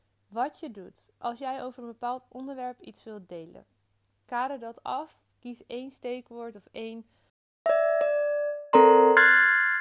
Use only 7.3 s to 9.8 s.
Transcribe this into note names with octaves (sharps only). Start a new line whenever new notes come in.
D5 E5
D5
C4 A4 A#4 D5 A#5 C6
C6 F6 F#6 G#6 A6 C7